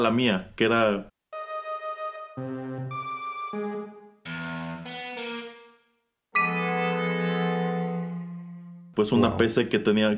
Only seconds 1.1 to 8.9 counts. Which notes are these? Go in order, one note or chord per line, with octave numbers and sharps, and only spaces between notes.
D#5
C3
D6
G#3
E2
B3
A#3
F3 G#3 B3 A4 D6 B6 D#7